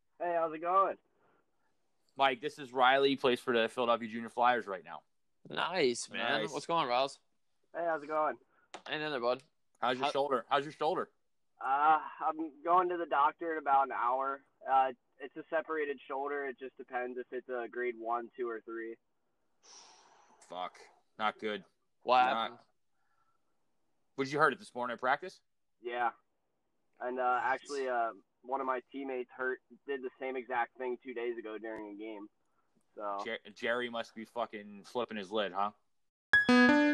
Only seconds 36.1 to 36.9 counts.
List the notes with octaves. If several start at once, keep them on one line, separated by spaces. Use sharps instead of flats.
G#6
B3
D4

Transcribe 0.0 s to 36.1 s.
Hey, how's it going? Mike, this is Riley. He plays for the Philadelphia Junior Flyers right now. Nice, man. Nice. What's going on, Rouse? Hey, how's it going? Ain't in there, bud. How's your How- shoulder? How's your shoulder? Uh, I'm going to the doctor in about an hour. Uh, it's a separated shoulder. It just depends if it's a grade one, two, or three. Fuck. Not good. What Not- happened? Would you hurt it this morning at practice? Yeah, and uh, actually, uh, one of my teammates hurt did the same exact thing two days ago during a game. So, Jer- Jerry must be fucking flipping his lid, huh?